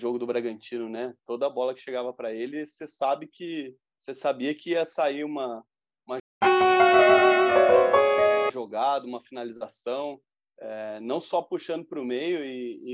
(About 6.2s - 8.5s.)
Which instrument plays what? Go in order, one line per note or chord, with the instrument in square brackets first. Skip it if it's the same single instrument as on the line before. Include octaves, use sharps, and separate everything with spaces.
[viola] F#4 [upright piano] G5
[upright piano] F#5
F5
E5
D#5
E5
D#5
D5
C#5
B4
C5
[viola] G#4 [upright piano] C#5
[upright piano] D#5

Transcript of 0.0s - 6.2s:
jogo do Bragantino, né? Toda bola que chegava para ele, você sabe que você sabia que ia sair uma, uma